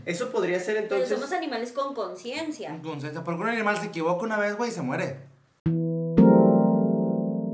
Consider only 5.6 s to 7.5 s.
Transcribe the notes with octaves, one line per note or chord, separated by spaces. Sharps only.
E3
E3 F#3 G3 A3 C4 A#4